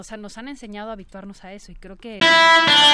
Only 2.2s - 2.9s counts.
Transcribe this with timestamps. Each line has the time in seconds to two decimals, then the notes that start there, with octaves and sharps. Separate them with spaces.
2.22 E4
2.68 D4